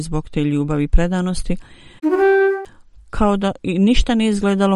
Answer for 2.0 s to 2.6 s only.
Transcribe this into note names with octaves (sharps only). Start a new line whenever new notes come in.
D#4
F#4
G4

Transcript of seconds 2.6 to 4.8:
kao da i ništa nije izgledalo